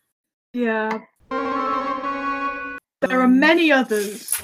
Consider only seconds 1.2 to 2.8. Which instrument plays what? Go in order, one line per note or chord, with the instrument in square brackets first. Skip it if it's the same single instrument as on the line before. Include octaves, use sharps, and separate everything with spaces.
[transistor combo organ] C4 [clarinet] A#4
[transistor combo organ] C#4
C4
C#4
[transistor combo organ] C4 [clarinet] A4
[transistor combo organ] C#4
C4
C#4
C4
[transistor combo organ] C#4 [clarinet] B4